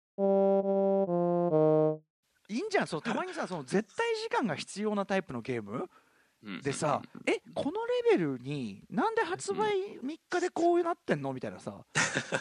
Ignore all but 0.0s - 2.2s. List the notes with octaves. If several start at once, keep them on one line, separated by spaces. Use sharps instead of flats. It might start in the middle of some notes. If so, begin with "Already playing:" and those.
G3
G3
F3
D#3